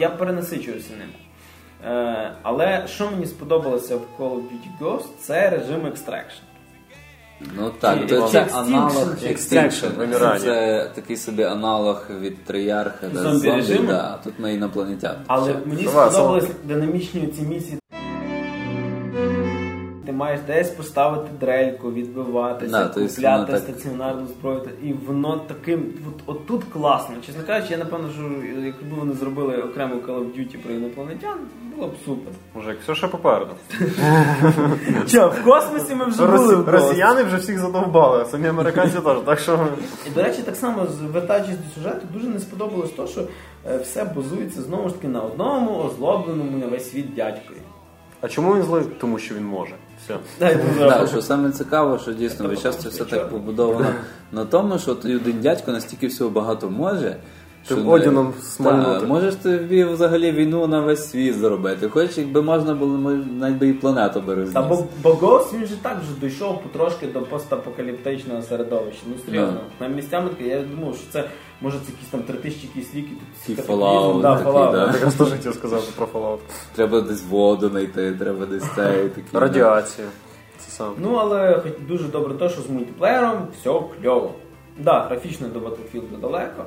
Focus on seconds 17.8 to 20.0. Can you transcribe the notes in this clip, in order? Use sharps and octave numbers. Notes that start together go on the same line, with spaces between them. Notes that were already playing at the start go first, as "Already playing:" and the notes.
D2 D3 F#3 C4 E4 E5
D4 D5
B2 G3 C4
F#2 F#3 B3 C4 B4
A4